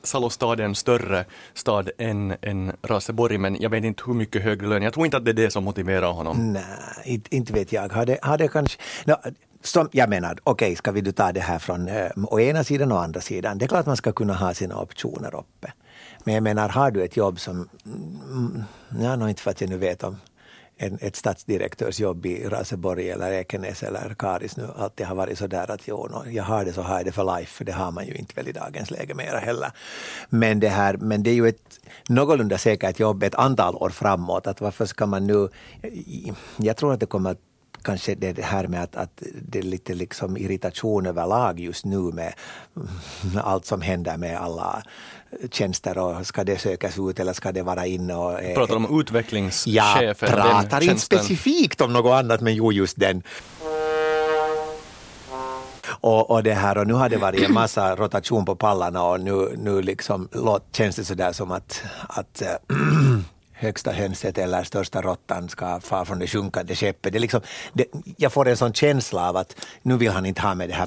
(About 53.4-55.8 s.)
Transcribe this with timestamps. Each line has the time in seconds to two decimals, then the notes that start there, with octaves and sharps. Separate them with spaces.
53.62 D#3
55.29 C3